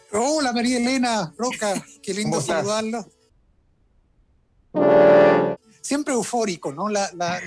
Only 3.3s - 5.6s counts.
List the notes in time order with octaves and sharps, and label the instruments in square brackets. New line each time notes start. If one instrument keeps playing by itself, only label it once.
[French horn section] C#3 F3 G3 A3 D4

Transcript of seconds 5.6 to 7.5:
Siempre eufórico, ¿no? La,